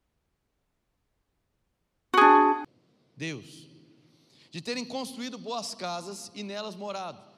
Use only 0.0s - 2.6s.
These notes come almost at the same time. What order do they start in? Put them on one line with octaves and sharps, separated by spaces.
F#4 G#4 D4